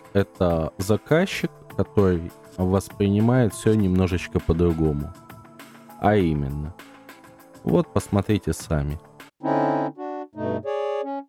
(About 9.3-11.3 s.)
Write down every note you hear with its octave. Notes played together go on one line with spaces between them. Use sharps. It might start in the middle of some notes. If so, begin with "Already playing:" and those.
D3 C4 C#4 D#4 E4
D4 F#4
G2 B2 A3 D#4
G#4 C#5 D5
C#4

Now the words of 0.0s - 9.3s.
Это заказчик, который воспринимает все немножечко по-другому. А именно, вот посмотрите сами.